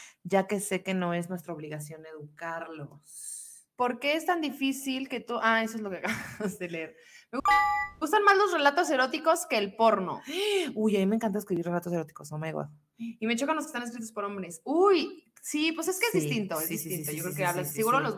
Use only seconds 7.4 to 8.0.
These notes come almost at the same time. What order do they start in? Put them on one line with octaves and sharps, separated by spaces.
D6 G#5 B6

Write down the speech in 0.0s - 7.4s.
Ya que sé que no es nuestra obligación educarlos. ¿Por qué es tan difícil que tú... Ah, eso es lo que acabas de leer. Me